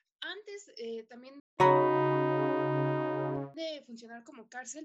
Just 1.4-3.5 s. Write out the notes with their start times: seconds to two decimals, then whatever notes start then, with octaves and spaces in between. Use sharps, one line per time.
1.60 C#3 D#4 F#4 C#5 A#5 B5